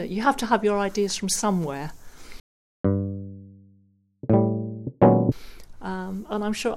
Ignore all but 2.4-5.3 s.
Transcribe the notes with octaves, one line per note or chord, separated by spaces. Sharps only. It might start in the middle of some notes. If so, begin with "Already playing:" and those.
G2
A2 G3
A#2 D#3 F#3 G#3 B3 C#4